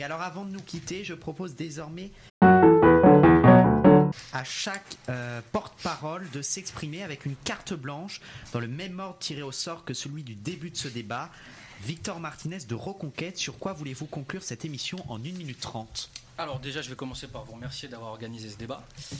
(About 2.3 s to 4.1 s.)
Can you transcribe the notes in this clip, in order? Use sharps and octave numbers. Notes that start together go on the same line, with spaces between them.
F#2 F#4
E3 A4
E2 B4
D3 F#3
E2
B2 F#3
D2
D3 F#3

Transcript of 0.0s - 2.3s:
Alors avant de nous quitter, je propose désormais